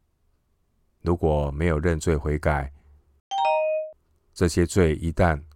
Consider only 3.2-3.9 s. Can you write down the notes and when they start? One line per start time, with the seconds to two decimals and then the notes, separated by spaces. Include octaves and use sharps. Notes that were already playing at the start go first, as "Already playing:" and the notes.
3.31 G5
3.38 A#5
3.45 D#5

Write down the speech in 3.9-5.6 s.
这些罪一旦